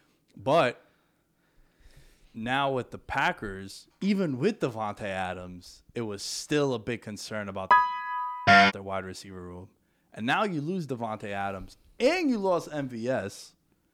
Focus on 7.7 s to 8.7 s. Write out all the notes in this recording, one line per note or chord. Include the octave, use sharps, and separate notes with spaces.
B5 D#6 G#6
G2 F5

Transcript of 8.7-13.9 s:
their wide receiver room. And now you lose Davante Adams and you lost MVS.